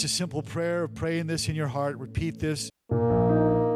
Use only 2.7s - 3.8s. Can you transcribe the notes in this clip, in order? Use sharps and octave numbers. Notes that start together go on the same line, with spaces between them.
A#2 A#3
A#1
D#4
D#4